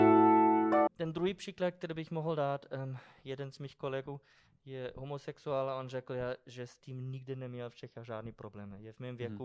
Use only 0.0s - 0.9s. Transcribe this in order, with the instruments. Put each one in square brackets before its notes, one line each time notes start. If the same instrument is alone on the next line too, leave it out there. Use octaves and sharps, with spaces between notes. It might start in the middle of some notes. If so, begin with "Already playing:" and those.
Already playing: [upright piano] A2 A3 F#4 [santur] E5 F#5 A5
[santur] D5 F#5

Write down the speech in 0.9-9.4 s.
ten druhý příklad, který bych mohl dát, um, jeden z mých kolegů je homosexuál a on řekl, že s tím nikdy neměl v Čechách žádný problém. Je v mém mhm. věku